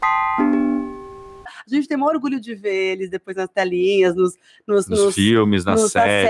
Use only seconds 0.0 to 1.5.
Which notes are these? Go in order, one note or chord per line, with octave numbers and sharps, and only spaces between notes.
G5 A5 C6 D#6 B6 C7
B3 D4 G4
G4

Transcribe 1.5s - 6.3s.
A gente tem maior orgulho de ver eles depois nas telinhas, nos, nos, Nos, nos- filmes, nas nos- séries.